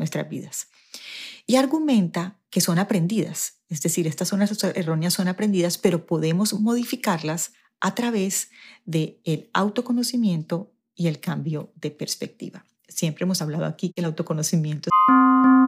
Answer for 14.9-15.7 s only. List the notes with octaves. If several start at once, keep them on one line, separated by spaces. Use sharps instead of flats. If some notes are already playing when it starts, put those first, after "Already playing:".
Already playing: C6 D#6
C4
C4